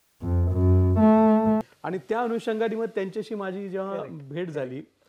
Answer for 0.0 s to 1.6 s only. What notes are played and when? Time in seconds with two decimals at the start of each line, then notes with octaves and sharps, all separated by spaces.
0.21 F2
0.51 F#2
0.99 A3